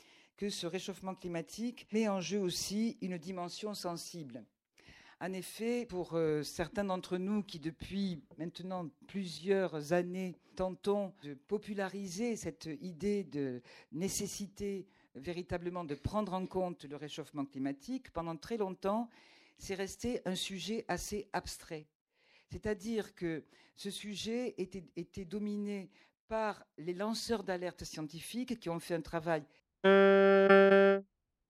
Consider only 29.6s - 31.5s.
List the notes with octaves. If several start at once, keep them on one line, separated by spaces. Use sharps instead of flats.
G3
G3
G3